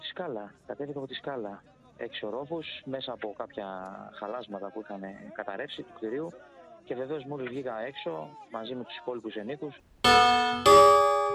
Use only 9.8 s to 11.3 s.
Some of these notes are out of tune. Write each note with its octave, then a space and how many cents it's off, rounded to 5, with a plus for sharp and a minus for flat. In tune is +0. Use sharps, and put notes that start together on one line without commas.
B3 -25 A4 -10
G#4 -20 D5 -40